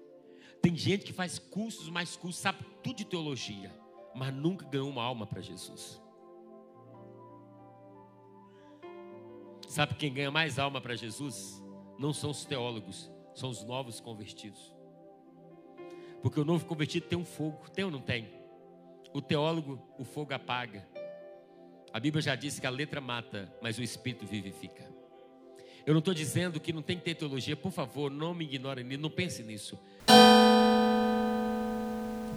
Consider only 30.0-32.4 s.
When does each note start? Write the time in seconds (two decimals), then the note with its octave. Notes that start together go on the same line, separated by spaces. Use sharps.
30.08 A3 B3 G5